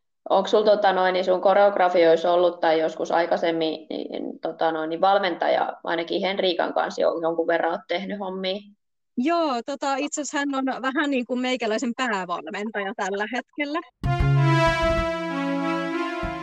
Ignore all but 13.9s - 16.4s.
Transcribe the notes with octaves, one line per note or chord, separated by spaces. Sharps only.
C3 F4
C#3
E4
E3
F3
E3
F3
C#4
E4
F4
E3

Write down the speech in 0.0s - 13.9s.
Onko sulla tota noin, niin sun koreografioissa ollut tai joskus aikaisemmin niin, tota noin, niin valmentaja, ainakin Henriikan kanssa jonkun verran olet tehnyt hommia? Joo, tota, itse asiassa hän on vähän niin kuin meikäläisen päävalmentaja tällä hetkellä.